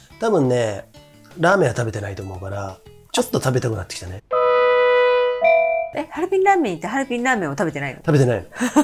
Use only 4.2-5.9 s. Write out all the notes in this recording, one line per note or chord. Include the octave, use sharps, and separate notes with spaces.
B4 D#5 D#6 E6
E5 F5 D7